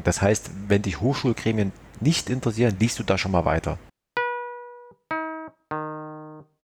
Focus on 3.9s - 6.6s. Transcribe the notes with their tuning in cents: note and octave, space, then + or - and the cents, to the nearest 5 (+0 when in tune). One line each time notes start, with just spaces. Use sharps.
B4 -30
D#4 +40
D#3 -20